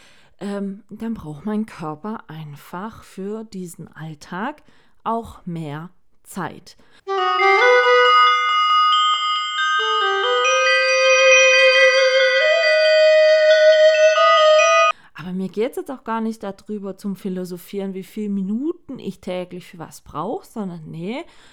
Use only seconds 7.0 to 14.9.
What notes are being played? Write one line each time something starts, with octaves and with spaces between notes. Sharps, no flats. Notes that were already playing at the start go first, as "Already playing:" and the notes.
G4
F#4 D#6
G4 C7
A4
B4 F#6
B4 D#6
D#6
F#6
D#6
D#6
G7
D#6
G7
G6
A4 D#6
G4 G6
B4 G7
C5 D#7
B6
D#7
D#7
D#7
B6
B6
F#6
F#6
D#5 G7
E5
D#5 B6
G7
B6
G7
F#6
G7
E7
E5 D#6
D#5 G7
E5 D#7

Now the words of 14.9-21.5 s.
Aber mir geht es jetzt auch gar nicht darüber zum Philosophieren, wie viele Minuten ich täglich für was brauche, sondern nee,